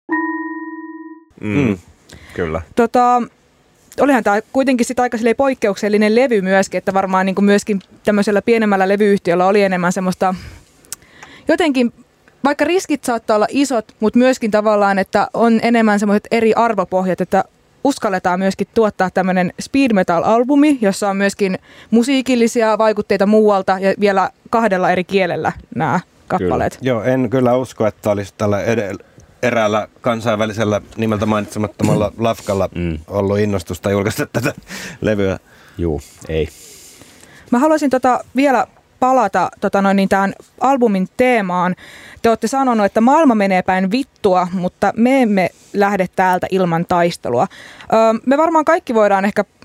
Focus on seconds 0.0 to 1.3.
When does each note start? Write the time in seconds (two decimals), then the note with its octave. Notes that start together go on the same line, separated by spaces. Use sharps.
0.09 D#4 E4 B5 A#6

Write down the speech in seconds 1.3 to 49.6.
Mm. Kyllä. Tota, olihan tämä kuitenkin sit aika poikkeuksellinen levy myöskin, että varmaan niin kuin myöskin tämmöisellä pienemmällä levyyhtiöllä oli enemmän semmoista jotenkin vaikka riskit saattaa olla isot, mutta myöskin tavallaan, että on enemmän semmoiset eri arvopohjat, että uskalletaan myöskin tuottaa tämmöinen speed metal-albumi, jossa on myöskin musiikillisia vaikutteita muualta ja vielä kahdella eri kielellä nämä kappaleet. Kyllä. Joo, en kyllä usko, että olisi tällä edellä eräällä kansainvälisellä nimeltä mainitsemattomalla lafkalla mm. ollut innostusta julkaista tätä levyä. Juu, ei. Mä haluaisin tota vielä palata tota noin, niin tähän albumin teemaan. Te olette sanonut, että maailma menee päin vittua, mutta me emme lähde täältä ilman taistelua. Öö, me varmaan kaikki voidaan ehkä